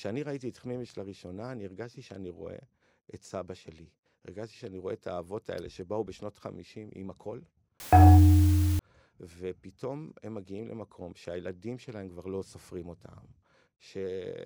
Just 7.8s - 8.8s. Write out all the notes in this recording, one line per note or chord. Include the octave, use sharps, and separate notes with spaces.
F2